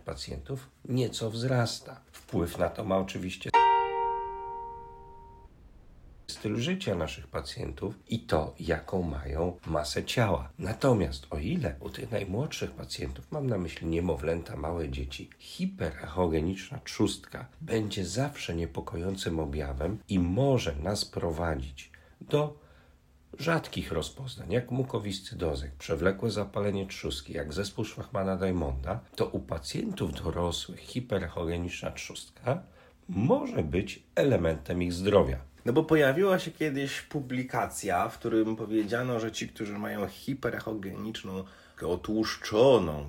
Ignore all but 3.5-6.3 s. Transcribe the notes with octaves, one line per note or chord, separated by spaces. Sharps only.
G4 A#4 A#5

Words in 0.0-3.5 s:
pacjentów nieco wzrasta. Wpływ na to ma oczywiście